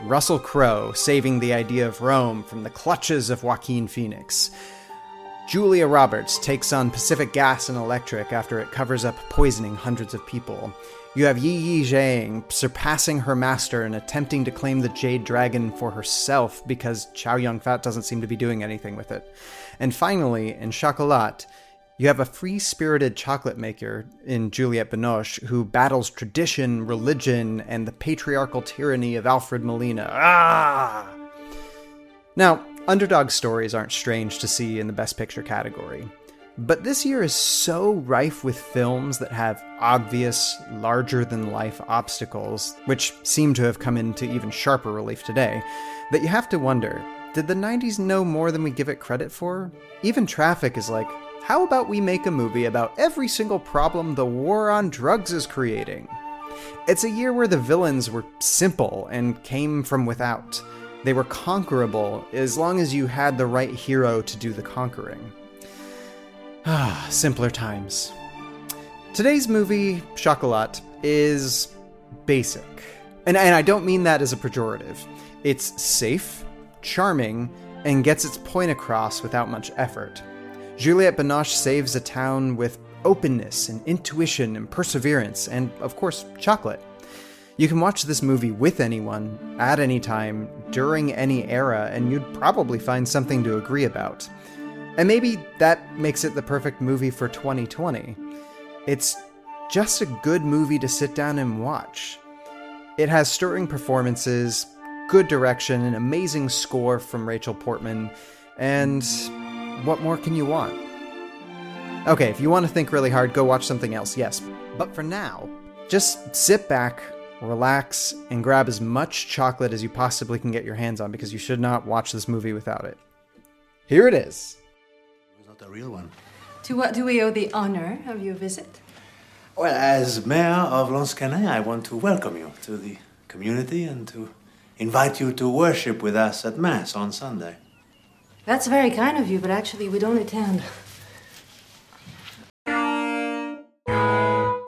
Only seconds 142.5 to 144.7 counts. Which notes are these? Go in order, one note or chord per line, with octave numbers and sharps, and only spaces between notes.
A#3 D4
A2 G#3 B4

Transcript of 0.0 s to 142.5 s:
Russell Crowe saving the idea of Rome from the clutches of Joaquin Phoenix. Julia Roberts takes on Pacific Gas and Electric after it covers up poisoning hundreds of people. You have Ziyi Zhang surpassing her master and attempting to claim the Jade Dragon for herself because Chow Yun Fat doesn't seem to be doing anything with it. And finally, in Chocolat, you have a free spirited chocolate maker in Juliette Binoche who battles tradition, religion, and the patriarchal tyranny of Alfred Molina. Ah! Now, underdog stories aren't strange to see in the Best Picture category. But this year is so rife with films that have obvious, larger than life obstacles, which seem to have come into even sharper relief today, that you have to wonder did the 90s know more than we give it credit for? Even Traffic is like, how about we make a movie about every single problem the war on drugs is creating? It's a year where the villains were simple and came from without. They were conquerable as long as you had the right hero to do the conquering. Ah, simpler times. Today's movie, Chocolat, is basic. And, and I don't mean that as a pejorative. It's safe, charming, and gets its point across without much effort. Juliette Binoche saves a town with openness and intuition and perseverance, and of course, chocolate. You can watch this movie with anyone, at any time, during any era, and you'd probably find something to agree about. And maybe that makes it the perfect movie for 2020. It's just a good movie to sit down and watch. It has stirring performances, good direction, an amazing score from Rachel Portman, and what more can you want? Okay, if you want to think really hard, go watch something else, yes. But for now, just sit back, relax, and grab as much chocolate as you possibly can get your hands on because you should not watch this movie without it. Here it is. It was not a real one. To what do we owe the honor of your visit? Well, as mayor of Lansquenet, I want to welcome you to the community and to invite you to worship with us at Mass on Sunday. That's very kind of you, but actually, we don't attend.